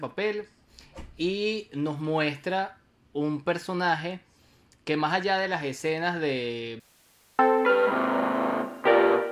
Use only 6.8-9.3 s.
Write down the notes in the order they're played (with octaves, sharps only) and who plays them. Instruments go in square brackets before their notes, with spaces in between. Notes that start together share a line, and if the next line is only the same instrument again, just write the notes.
[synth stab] C4 A4
[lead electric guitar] G4 B4 [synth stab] F6
[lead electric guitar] G#2 C3
[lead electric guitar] B2 F4 [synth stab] G4 A#4 D5